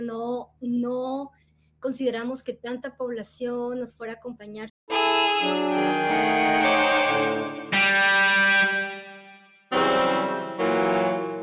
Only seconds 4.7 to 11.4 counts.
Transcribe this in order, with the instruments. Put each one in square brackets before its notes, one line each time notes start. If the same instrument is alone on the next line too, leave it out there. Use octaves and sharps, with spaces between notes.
[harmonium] E4 A4 [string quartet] G#4 E6
[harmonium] F#3 D4
[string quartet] D#3 [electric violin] G#4 G5
[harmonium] A3 [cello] D#4 F#5
[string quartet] C5 C#5 D6
[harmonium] A2 D3
[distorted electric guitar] G3
[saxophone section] C#3 E3 F#3 G3 C4 C5
A#2 E3 F#3 A#3